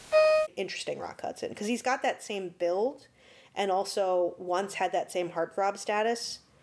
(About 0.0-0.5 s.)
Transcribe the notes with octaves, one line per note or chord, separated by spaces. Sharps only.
D#5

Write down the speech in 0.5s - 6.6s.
interesting Rock Hudson because he's got that same build, and also once had that same heartthrob status,